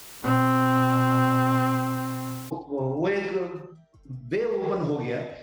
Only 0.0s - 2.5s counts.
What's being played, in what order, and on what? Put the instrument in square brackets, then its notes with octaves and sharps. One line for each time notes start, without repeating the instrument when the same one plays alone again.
[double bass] B2 C4